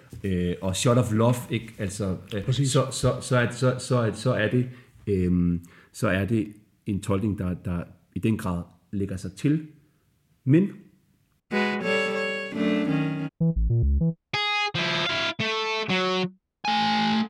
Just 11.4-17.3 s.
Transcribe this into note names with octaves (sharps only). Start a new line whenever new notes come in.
G#3 F#4 B4
G3 A4 C#5
C#5
F#2 A3 D4
D#3 C#4
E3
A1
A#2
C#2
E3
G#4
F3 E4
E4 F5
A3
F#3
A3 G#5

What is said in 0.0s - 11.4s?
Ja. Øh, og Shot of Love, ikke? Altså, øh, så, så, så, er, så, så, er, så, er det, øh, så er det en tolkning, der, der i den grad lægger sig til. Men